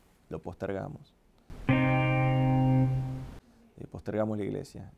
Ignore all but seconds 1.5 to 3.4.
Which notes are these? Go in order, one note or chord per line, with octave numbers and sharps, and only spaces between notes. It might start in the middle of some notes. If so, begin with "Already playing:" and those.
C3 C4 D#4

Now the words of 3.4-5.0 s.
Y postergamos la iglesia.